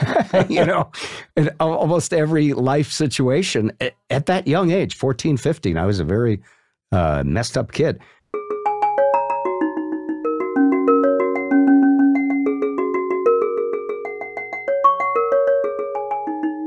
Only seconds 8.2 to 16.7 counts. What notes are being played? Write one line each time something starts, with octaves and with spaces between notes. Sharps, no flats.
G#4
G#4
G#5
G#5
C#5
A#5
A#5
F#4
D#4
D#4
D#4
D#4
A#4
F#4
C#4
F#4
A#4
C#5
F#4
F#5
C#4
C#4
C#4
C#4
F#5
F#5
G#4
G#4
F#4
F#4
F#4
A#4
G#4
G#4
G#4
G#4
F#5
F#5
F#5
F#5
C#5
C#6
F#5
A#4
C#5
C#5
G#4
G#4
G#5
G#5
D#4
D#4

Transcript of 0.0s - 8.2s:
you know, in almost every life situation at, at, that young age, 14, 15. I was a very uh, messed up kid.